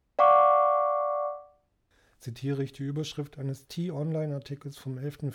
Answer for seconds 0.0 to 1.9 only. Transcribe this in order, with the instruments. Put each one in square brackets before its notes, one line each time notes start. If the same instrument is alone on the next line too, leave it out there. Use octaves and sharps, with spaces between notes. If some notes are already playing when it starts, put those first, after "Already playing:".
[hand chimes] D5 F5 F#5 C#6 D6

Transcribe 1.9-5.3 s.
zitiere ich die Überschrift eines T-Online-Artikels vom 11.